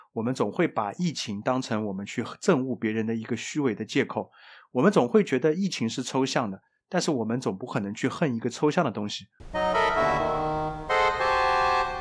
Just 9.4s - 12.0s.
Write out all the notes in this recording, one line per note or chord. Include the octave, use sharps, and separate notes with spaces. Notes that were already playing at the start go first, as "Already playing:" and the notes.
F#3 D#4 D#5
A4 A#4 D#5 E5 B5
D#2 B2 D3 E4 F#4 E5
D#3
G#4 A4 C5 D#5 F#5 C6
F#4 G4 C5 G#5 A5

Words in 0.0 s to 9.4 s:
我们总会把疫情当成我们去憎恶别人的一个虚伪的借口。我们总会觉得疫情是抽象的，但是我们总不可能去恨一个抽象的东西。